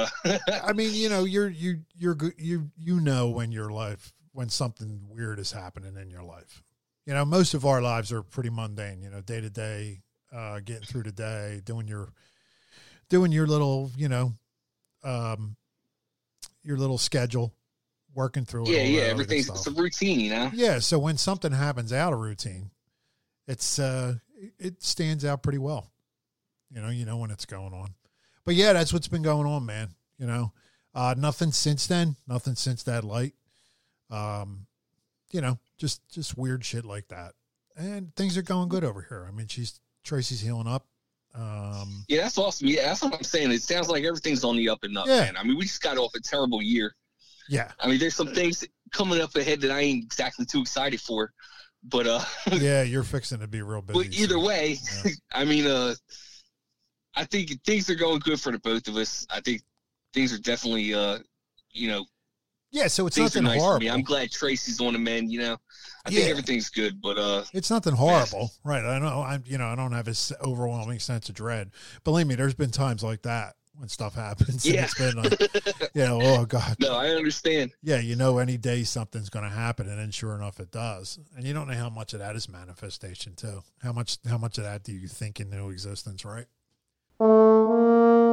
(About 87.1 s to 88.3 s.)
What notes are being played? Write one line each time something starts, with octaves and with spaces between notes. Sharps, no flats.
A3
A#3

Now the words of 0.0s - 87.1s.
Yeah. uh, I mean, you know, you're you you're. You you know when your life when something weird is happening in your life. You know, most of our lives are pretty mundane. You know, day to day, uh, getting through the day, doing your doing your little, you know, um, your little schedule, working through it. yeah, yeah, that other good everything's it's a routine, you know. Yeah, so when something happens out of routine, it's uh it stands out pretty well. You know, you know when it's going on. But yeah, that's what's been going on, man. You know, uh nothing since then, nothing since that light. Um, you know, just just weird shit like that. And things are going good over here. I mean, she's Tracy's healing up. Um Yeah, that's awesome. Yeah, that's what I'm saying. It sounds like everything's on the up and up, Yeah. man. I mean, we just got off a terrible year. yeah. I mean, there's some things coming up ahead that I ain't exactly too excited for, but uh, Yeah, you're fixing to be real busy. but either so- way, Yeah. I mean, uh, I think things are going good for the both of us. I think things are definitely, uh, you know, Yeah, so it's nothing nice horrible. I'm glad Tracy's on the mend. You know, I think everything's good, but uh, It's nothing horrible, right? I know. I'm, you know, I don't have this overwhelming sense of dread. Believe me, there's been times like that when stuff happens. Yeah. it's been like, you know, oh god, no, I understand. yeah, you know, any day something's going to happen, and then sure enough, it does. And you don't know how much of that is manifestation too. How much, how much of that do you think into existence, right?